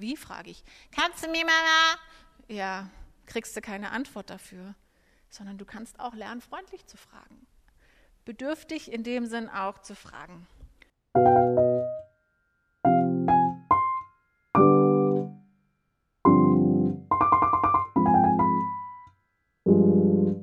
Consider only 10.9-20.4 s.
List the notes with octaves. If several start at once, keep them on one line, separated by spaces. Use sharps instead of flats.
B2 B3 F5
G5
F5
D#5
C3 F3 C4 F5
G#5
C6
D3 G3 B3 D6
G2 D3 F3 C4 C6
C6
D6
C6
D6
C6
D6
C6
G#2 F3 C4 B5
G#5
G5
G#5
B5
G2 F3 G#3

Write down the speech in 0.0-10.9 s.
Wie frage ich? Kannst du mir mal? Ja, kriegst du keine Antwort dafür, sondern du kannst auch lernen, freundlich zu fragen. Bedürftig in dem Sinn auch zu fragen.